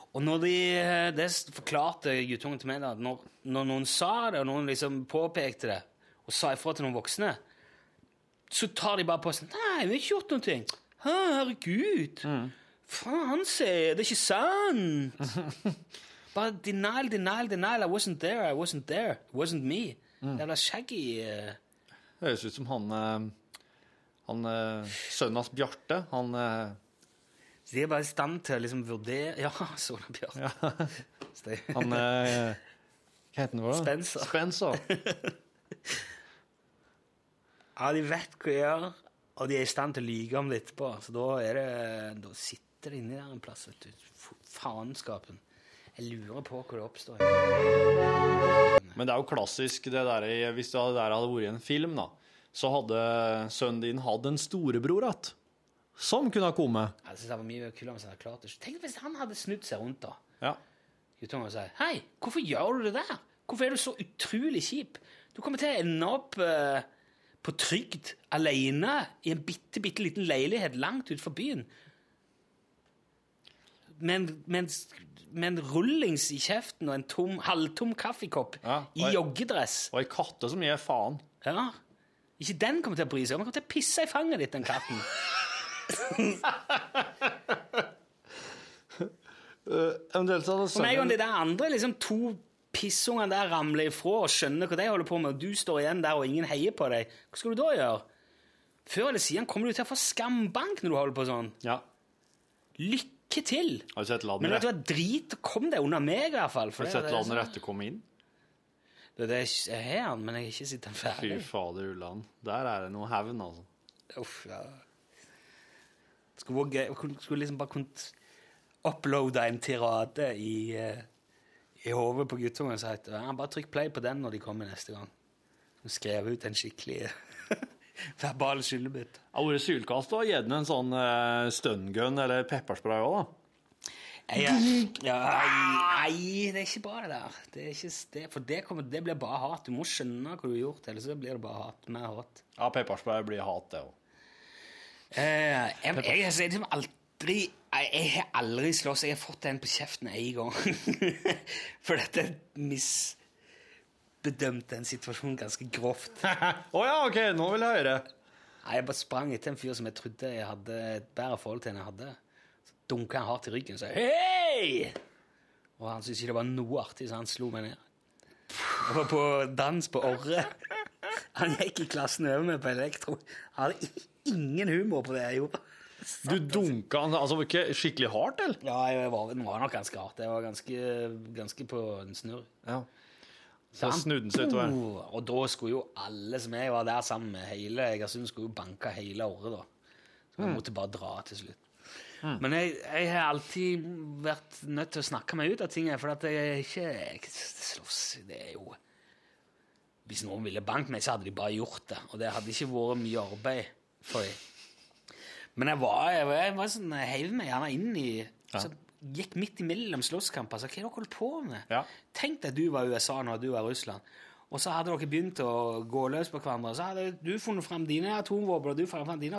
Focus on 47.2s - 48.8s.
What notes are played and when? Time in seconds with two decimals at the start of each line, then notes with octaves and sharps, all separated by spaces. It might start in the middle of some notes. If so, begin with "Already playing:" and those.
Already playing: F#2 C#3 F#3 B4 D5
47.56 A4 C#5
47.98 F#4 A4
48.38 A4 C#5